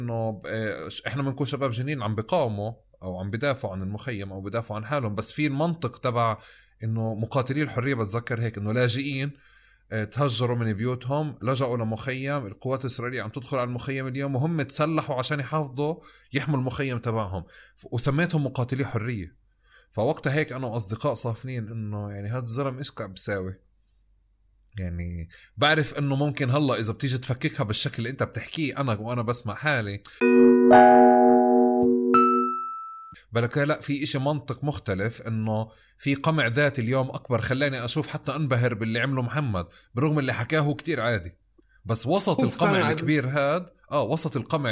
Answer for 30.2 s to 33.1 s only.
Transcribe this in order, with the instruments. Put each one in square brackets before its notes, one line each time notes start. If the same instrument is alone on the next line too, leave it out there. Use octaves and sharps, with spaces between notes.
[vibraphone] B3 F#4 A#4
[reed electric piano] D#5 F#5 G#5
E6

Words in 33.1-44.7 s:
بالك لا في إشي منطق مختلف إنه في قمع ذاتي اليوم أكبر خلاني أشوف حتى أنبهر باللي عمله محمد برغم اللي حكاه هو كتير عادي. بس وسط القمع الكبير هاد آه وسط القمع